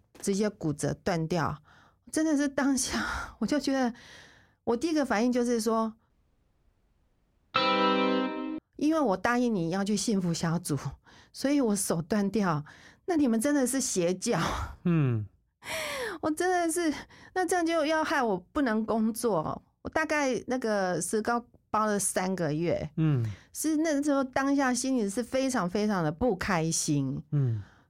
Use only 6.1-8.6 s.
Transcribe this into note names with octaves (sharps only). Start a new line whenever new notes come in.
G3 C4 D#4 B4 E6